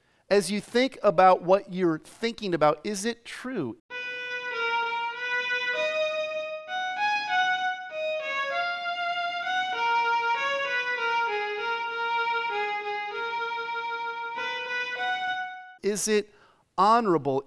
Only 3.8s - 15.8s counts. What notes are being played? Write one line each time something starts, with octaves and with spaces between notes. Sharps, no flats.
B4
A#4
A#4
B4
D#5
F#5
G#5
F#5
D#5
C#5
F5
F#5
A#4
C#5
B4
A#4
G#4
A#4
A#4
G#4
G#4
A#4
B4
B4
F#5